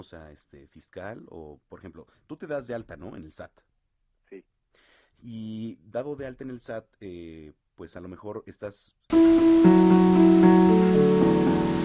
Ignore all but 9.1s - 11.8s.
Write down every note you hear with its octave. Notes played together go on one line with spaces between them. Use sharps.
E4
E4
F#3
F#3
E4
F#3
A3
D3
E2
E2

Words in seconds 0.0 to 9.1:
O sea, este fiscal o, por ejemplo, tú te das de alta, ¿no? En el SAT. Y dado de alta en el SAT, eh, pues a lo mejor estás